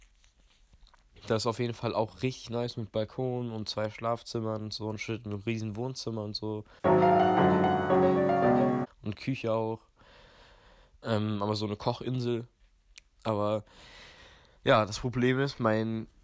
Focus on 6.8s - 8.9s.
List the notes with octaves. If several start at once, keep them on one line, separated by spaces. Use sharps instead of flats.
G#1 G#2 F#3 C#5
F5
F#5
F#2 D3 F3 G#3 F#5
F#5
C#2 C#3 F#3 C#5
C#5
D5
F5
C#2 B2 G#3 D5
C#5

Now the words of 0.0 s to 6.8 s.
Das ist auf jeden Fall auch richtig nice mit Balkon und zwei Schlafzimmern und so ein Shit, ein riesen Wohnzimmer und so